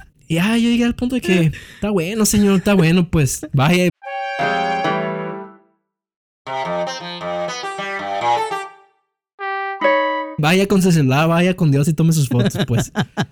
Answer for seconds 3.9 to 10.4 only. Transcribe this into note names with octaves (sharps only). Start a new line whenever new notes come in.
C#5 G5
F2 G3 G#3 F5
E3 G3 A3
C3
F2
C4
F3
F2
B3
G4
G3
G2
A#2
A4
G4
G4
D#4 C#5 B5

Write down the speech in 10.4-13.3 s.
vaya con su celular, vaya con Dios y tome sus fotos, pues.